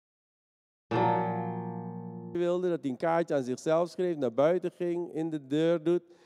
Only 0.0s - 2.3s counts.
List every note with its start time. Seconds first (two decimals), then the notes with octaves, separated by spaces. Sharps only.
0.91 A#2 F3 F#3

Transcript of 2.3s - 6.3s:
wilde, dat hij een kaartje aan zichzelf schreef, naar buiten ging, in de deur doet,